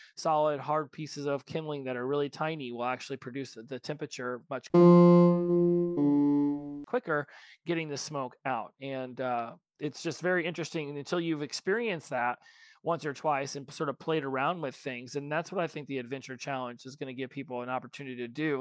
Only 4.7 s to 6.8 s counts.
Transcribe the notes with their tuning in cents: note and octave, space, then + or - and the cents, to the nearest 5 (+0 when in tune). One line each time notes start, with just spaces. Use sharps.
F3 +0
F3 -5
D3 -35